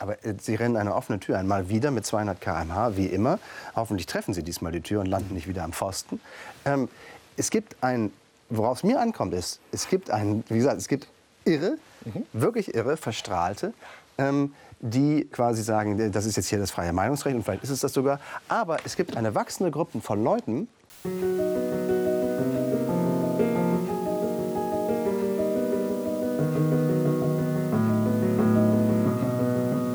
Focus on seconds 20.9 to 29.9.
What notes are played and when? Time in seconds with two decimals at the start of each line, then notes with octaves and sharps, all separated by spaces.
21.05 F#3
21.22 F#4
21.38 D#4
21.55 B3
21.72 F#3
21.89 F#4
22.05 D#4
22.22 B3
22.38 C3
22.55 D#4
22.72 A#3
22.89 F3
23.05 C3
23.21 D#4
23.39 A#3
23.55 F3
23.72 F#3
23.89 G#4
24.06 D#4
24.22 A#3
24.39 F#3
24.55 G#4
24.72 D#4
24.89 A#3
25.05 G3
25.22 G3
25.38 D#4
25.55 B3
25.72 G3
25.89 G3
26.05 D#4
26.22 B3
26.39 D#3
26.55 D#3
26.72 B3
26.89 F#3
27.05 D#3
27.22 D#3
27.38 B3
27.56 F#3
27.72 A2
27.89 D#4
28.06 B3
28.22 F#3
28.39 A2
28.55 D#4
28.72 B3
28.89 F#3
29.05 B2
29.22 B2
29.39 B3
29.55 F#3
29.72 B2